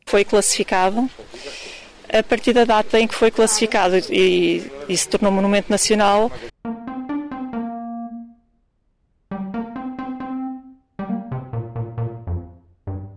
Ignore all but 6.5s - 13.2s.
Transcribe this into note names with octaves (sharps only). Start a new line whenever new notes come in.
A#3
C4
D4
C4
A#3
G3
A#3
C4
C4
C4
G3
A#3
C3
A#2
A#2
A#2
F2
G2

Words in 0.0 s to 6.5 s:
Foi classificado a partir da data em que foi classificado e, e se tornou monumento nacional,